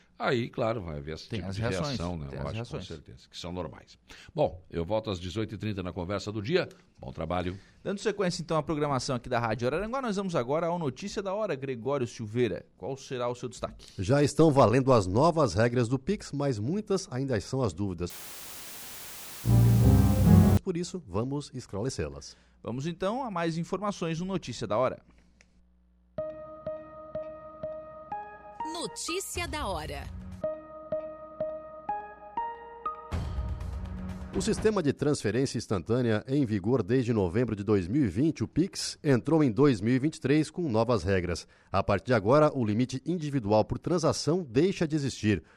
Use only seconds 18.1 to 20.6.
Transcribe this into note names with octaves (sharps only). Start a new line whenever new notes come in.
A#1 E2 G3
C#2 G2 C4
G1 C2 F#2 E3 F#3 G#3